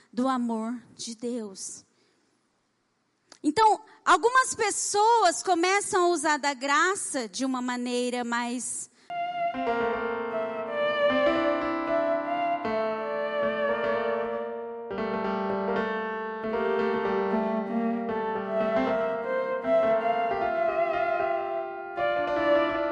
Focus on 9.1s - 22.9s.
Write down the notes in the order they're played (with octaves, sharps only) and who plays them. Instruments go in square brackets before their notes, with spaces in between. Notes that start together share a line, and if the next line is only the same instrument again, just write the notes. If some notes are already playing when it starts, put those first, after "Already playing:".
Already playing: [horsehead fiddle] F5
[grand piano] C4
A#3
A3
A#3
[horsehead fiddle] E5
D5
[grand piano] C4
E4
D4
E4
[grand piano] D4 [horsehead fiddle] E5
[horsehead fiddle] F5
[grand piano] A3 [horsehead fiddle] E5
[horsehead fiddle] D5
[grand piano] A3
A#3
A3
A#3
G3
A3
A3
G3
G3
A#3
A3
A3
[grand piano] A#3 [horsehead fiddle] G4
[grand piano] A3
A3
G3
[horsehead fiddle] A3
A#3
[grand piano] A3 [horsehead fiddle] A4
[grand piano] G3
[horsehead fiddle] E5
[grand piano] A3
C4
[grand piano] A#3 [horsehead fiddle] E5
[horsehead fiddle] C5
[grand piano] C4 [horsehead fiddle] E5
[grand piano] A3
A#3
[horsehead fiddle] F5
[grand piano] G4
[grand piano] F4 [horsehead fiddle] E5
[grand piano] G4
F4
G4
[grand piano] F4 [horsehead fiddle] D5
[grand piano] D4
D4
[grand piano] E4 [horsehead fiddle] D5
[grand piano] E4
E4
D4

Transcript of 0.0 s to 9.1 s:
do amor de Deus. Então, algumas pessoas começam a usar da graça de uma maneira mais